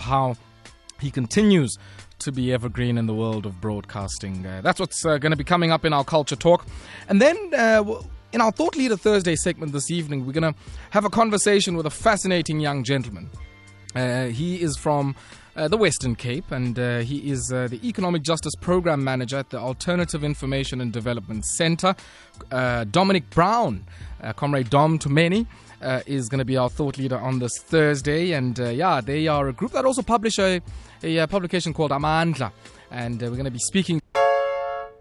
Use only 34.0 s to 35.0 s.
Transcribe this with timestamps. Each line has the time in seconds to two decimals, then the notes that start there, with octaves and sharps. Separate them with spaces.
34.15 A4 C#5 F5